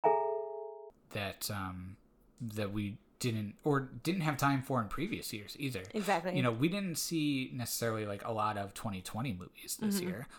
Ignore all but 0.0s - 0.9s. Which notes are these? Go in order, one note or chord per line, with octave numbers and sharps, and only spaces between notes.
G#4 A4 E5 G#5 A#5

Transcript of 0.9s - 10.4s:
that um that we didn't or didn't have time for in previous years either. Exactly. You know, we didn't see necessarily like a lot of 2020 movies this year.